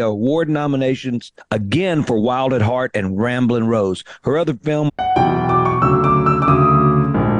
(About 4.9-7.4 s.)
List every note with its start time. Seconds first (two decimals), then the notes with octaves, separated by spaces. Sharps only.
4.99 F#5
5.16 E2 B2 F#3 G5
5.49 D6
5.65 C#6
5.82 D2 C#3 F#3 E6
6.04 D6
6.26 E6
6.42 D6
6.48 D2 C#3 F#3 D#6
7.14 A#1 G#2 F3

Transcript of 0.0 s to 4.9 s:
Award nominations again for Wild at Heart and Ramblin' Rose. Her other film